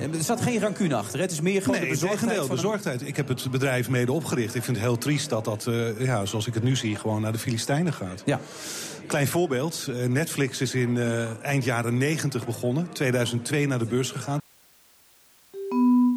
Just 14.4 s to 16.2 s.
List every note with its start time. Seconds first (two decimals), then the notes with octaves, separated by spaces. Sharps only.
15.54 G4
15.72 B3